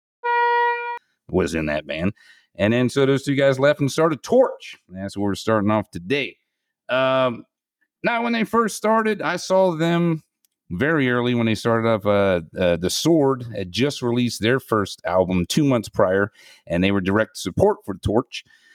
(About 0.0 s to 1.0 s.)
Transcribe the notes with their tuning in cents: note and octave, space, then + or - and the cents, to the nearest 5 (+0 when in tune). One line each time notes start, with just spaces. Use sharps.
A#4 +40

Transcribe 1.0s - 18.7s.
was in that band. And then so those two guys left and started Torche. That's where we're starting off today. Um, now, when they first started, I saw them very early when they started off. Uh, uh, the Sword had just released their first album two months prior, and they were direct support for Torche.